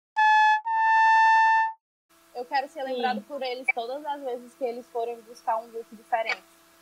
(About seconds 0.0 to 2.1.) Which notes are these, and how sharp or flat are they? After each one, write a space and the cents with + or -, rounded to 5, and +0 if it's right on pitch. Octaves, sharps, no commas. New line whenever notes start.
A5 -40
A5 +20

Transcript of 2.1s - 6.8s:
eu quero ser lembrado sim. por eles todas as vezes que eles forem buscar um look diferente.